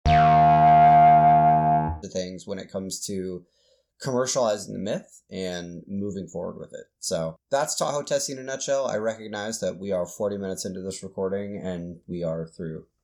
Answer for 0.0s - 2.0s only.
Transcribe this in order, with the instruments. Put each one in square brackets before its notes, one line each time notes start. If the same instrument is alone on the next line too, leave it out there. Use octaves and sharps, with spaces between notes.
[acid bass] D#2 [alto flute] F5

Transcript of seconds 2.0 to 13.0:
of things when it comes to commercializing the myth and moving forward with it. So that's Tahoe Tessie in a nutshell. I recognize that we are 40 minutes into this recording and we are through